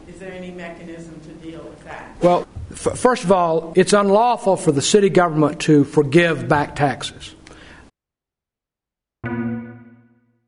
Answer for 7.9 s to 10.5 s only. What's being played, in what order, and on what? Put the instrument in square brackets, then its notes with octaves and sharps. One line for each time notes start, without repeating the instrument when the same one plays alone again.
[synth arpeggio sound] A#2 B3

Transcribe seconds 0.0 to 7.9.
Is there any mechanism to deal with that? Well, f- first of all, it's unlawful for the city government to forgive back taxes.